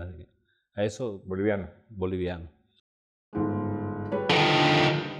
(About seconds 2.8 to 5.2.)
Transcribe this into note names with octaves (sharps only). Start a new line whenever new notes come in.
G1 G#2 G#3
G3 B4 C#5
D3 D#3 F3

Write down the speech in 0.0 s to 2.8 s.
A eso. Boliviano. Boliviano.